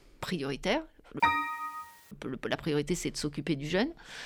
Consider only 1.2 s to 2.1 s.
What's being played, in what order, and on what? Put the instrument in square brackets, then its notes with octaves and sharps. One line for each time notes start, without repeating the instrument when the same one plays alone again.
[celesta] A#5 [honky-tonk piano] D#6 A#6 D7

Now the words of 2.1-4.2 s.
la priorité c'est de s'occuper du jeune,